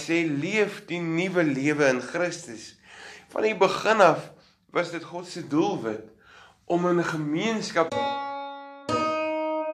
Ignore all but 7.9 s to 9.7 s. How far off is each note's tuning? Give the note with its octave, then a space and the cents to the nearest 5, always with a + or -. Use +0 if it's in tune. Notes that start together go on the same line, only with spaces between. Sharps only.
C#4 +15
D#4 +10